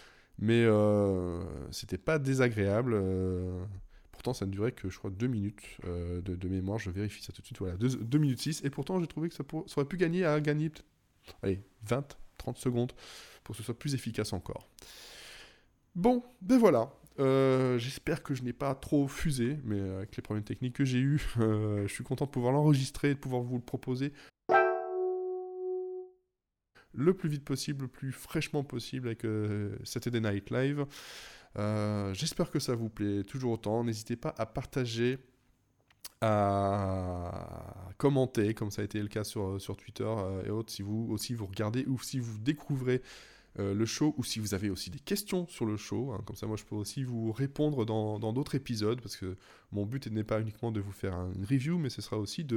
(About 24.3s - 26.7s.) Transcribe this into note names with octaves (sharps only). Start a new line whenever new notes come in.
F#4 A4 E5 G5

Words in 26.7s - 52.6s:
le plus vite possible, le plus fraîchement possible avec euh, Saturday Night Live. j'espère que ça vous plaît toujours autant. N'hésitez pas à partager, à commenter, comme ça a été le cas sur, sur Twitter et autres, si vous aussi vous regardez ou si vous découvrez euh, le show, ou si vous avez aussi des questions sur le show, hein, comme ça moi je peux aussi vous répondre dans d'autres épisodes, parce que mon but n'est pas uniquement de vous faire une review, mais ce sera aussi de